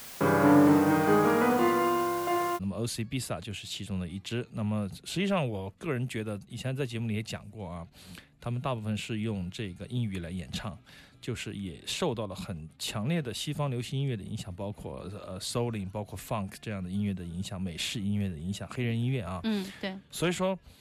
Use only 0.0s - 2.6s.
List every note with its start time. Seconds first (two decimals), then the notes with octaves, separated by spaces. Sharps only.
0.21 G2 C#3 E3 G3 C#4
0.43 D3 D4
0.67 D#3 D#4
0.89 D#3 D#4
1.07 G#3 G#4
1.24 A#3 A#4
1.41 B3 B4
1.59 F4 F5
2.27 F4 F5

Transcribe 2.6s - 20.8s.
那么 O.C. Bisa 就是其中的一支。那么实际上，我个人觉得，以前在节目里也讲过啊，他们大部分是用这个英语来演唱，就是也受到了很强烈的西方流行音乐的影响，包括呃 Souling，包括 Funk 这样的音乐的影响，美式音乐的影响，黑人音乐啊。嗯，对，所以说，